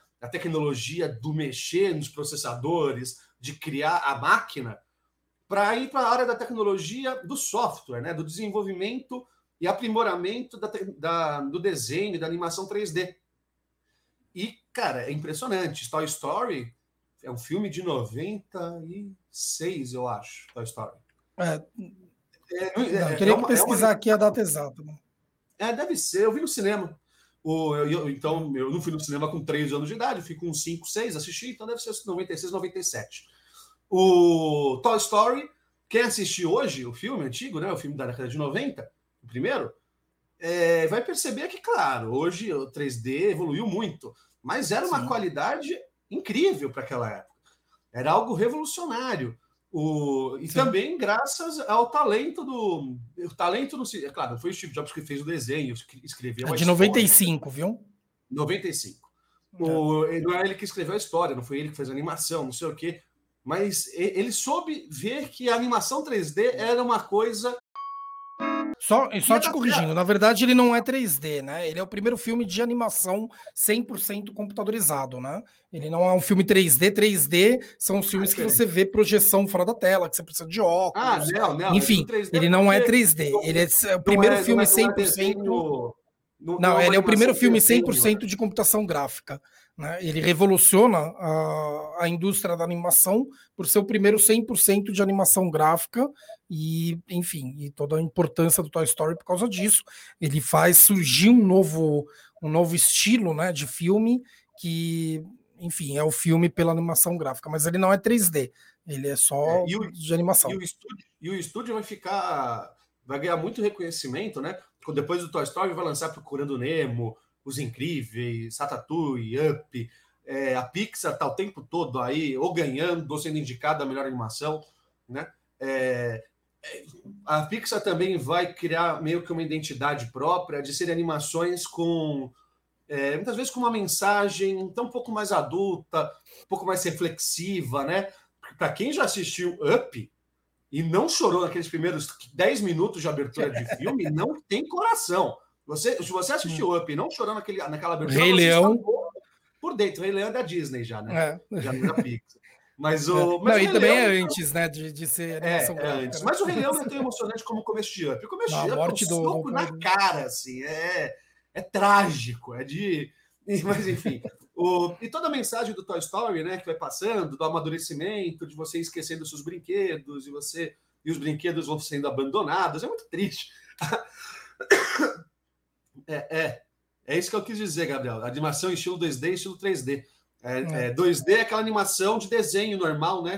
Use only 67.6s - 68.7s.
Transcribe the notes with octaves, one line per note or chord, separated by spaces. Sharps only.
C#6
A#3 C#4 D#4 E4 C#5 D#6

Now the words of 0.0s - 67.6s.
A tecnologia do mexer nos processadores, de criar a máquina, para ir para a área da tecnologia do software, né? Do desenvolvimento e aprimoramento da, da, do desenho, da animação 3D. E, cara, é impressionante. Toy Story é um filme de 96, eu acho, Toy Story. É, é, não, é, teria que pesquisar uma... aqui a data exata. É, deve ser. Eu vi no cinema. O, eu, eu, então, eu não fui no cinema com 3 anos de idade, fui com 5, 6, assisti, então deve ser 96, 97. O Toy Story, quem assistir hoje o filme antigo, né, o filme da década de 90, o primeiro, é, vai perceber que, claro, hoje o 3D evoluiu muito, mas era uma Sim. qualidade incrível para aquela época. Era algo revolucionário. O, e Sim. também graças ao talento do. O talento no. É claro, foi o Steve Jobs que fez o desenho, escreveu é de 95, viu? 95. É. O, não é ele que escreveu a história, não foi ele que fez a animação, não sei o quê. Mas ele soube ver que a animação 3D era uma coisa.